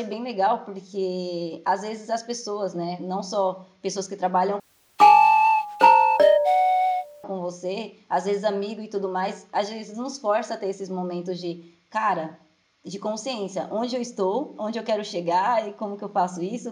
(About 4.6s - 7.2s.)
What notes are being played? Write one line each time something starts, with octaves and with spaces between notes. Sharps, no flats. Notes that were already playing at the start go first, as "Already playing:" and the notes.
G#5 A5 D6
C5 A5 A#5
D5 D#5
F#5